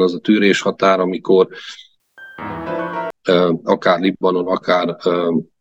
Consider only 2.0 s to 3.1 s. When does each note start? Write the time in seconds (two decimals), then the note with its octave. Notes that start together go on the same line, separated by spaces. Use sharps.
2.18 G6
2.38 E2 G#2
2.50 E3
2.66 F3 D4 E4 B4 C5 E5
2.79 C#6 F#6 G6
2.93 A#4 E5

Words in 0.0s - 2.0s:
az a tűrés határ, amikor